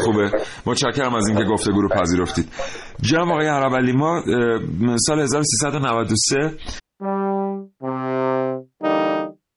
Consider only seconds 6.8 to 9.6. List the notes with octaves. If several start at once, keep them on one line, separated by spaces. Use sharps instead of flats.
G3
C3
D3 E3 G3 A#3 D#4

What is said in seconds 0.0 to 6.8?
خوبه؟ متشکرم از اینکه گفتگو رو پذیرفتید. جناب آقای عربلی ما سال 1393